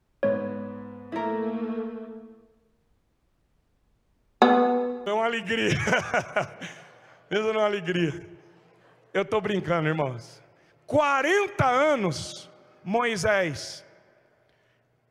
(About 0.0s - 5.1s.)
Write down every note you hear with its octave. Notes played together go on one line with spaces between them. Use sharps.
G#2 B3 C#5
A3 A#3 E4 A#4
B3